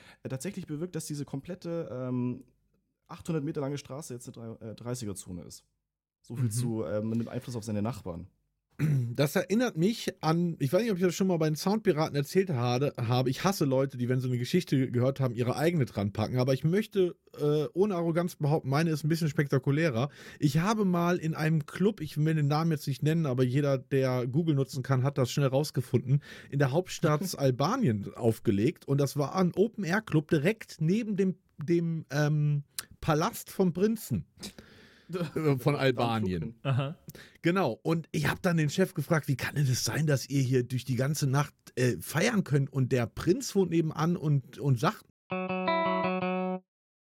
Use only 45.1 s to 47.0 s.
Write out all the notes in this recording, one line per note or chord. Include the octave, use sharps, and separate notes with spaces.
F#3
F#3
E4
F#3
F#3
F#3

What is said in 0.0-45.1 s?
äh, tatsächlich bewirkt, dass diese komplette ähm, 800 Meter lange Straße jetzt eine drei- äh, 30er-Zone ist. So Mhm. viel zu ähm, mit dem Einfluss auf seine Nachbarn. Das erinnert mich an, ich weiß nicht, ob ich das schon mal bei den Soundpiraten erzählt habe. Ich hasse Leute, die, wenn sie eine Geschichte gehört haben, ihre eigene dran packen. Aber ich möchte äh, ohne Arroganz behaupten, meine ist ein bisschen spektakulärer. Ich habe mal in einem Club, ich will den Namen jetzt nicht nennen, aber jeder, der Google nutzen kann, hat das schnell rausgefunden, in der Hauptstadt Albanien aufgelegt. Und das war ein Open-Air-Club direkt neben dem, dem ähm, Palast vom Prinzen von Albanien. Aha. Genau. Und ich habe dann den Chef gefragt, wie kann denn es sein, dass ihr hier durch die ganze Nacht äh, feiern könnt und der Prinz wohnt nebenan und, und sagt